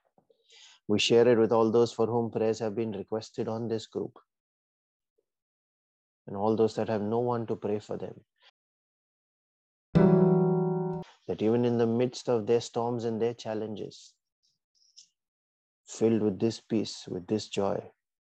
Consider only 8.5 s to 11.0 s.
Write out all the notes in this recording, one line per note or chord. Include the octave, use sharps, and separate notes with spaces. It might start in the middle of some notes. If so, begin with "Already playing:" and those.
E3 F#3 G3